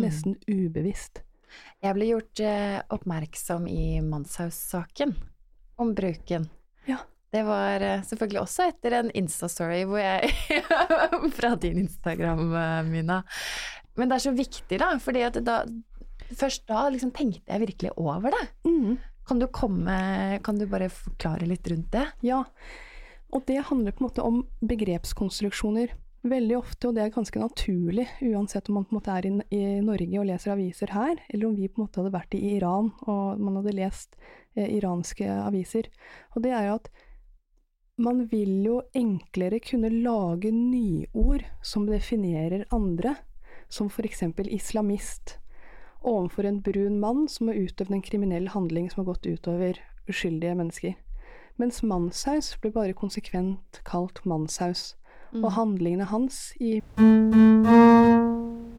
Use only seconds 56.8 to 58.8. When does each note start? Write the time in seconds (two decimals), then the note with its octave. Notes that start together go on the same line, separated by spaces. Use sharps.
56.98 A3
57.32 A3
57.66 A#3